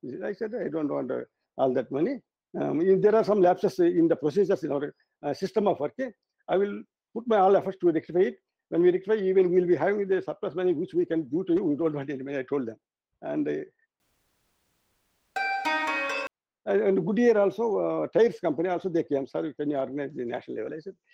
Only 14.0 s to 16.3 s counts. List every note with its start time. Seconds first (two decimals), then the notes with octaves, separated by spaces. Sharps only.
15.36 G5
15.65 D#4
15.87 C#4
16.09 C5